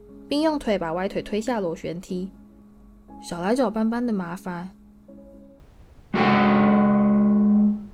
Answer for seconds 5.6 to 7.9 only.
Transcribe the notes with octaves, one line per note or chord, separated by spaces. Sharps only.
G#3 F#4 A4 G5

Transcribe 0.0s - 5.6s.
并用腿把歪腿推下螺旋梯，少来找斑斑的麻烦。